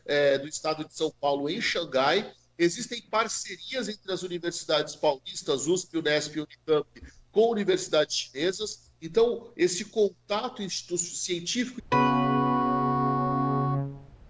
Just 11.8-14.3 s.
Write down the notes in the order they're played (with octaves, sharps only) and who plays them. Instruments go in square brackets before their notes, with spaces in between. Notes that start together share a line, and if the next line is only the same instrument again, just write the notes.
[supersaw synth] C#3 [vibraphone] B3 [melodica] F#4 [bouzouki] B4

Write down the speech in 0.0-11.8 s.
é, do estado de São Paulo em Xangai, Existem parcerias entre as universidades paulistas, USP, Unesp e Unicamp, com universidades chinesas. Então, esse contato científico